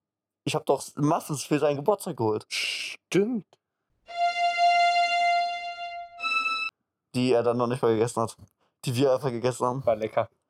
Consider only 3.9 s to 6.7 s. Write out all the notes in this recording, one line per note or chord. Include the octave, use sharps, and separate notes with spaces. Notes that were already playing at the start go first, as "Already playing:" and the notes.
F5
E6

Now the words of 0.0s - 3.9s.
Ich habe doch Muffins für seinen Geburtstag geholt, Stimmt.